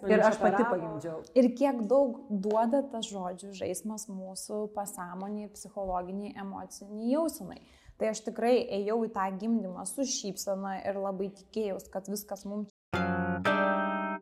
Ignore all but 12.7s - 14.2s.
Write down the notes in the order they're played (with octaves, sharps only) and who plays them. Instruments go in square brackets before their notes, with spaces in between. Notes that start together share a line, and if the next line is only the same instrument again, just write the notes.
[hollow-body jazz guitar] F#2 F5 [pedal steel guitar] F3 F#3
[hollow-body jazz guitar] G3 G#3 D4 [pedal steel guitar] D#4 E5 G5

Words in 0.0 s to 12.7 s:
Ir aš pati pagimdžiau. Ir kiek daug duoda tas žodžių žaidimas mūsų pasąmoniai, psichologiniai, emociniai jausenai. Tai aš tikrai ėjau į tą gimdymą su šypsena ir labai tikėjausi, kad viskas mums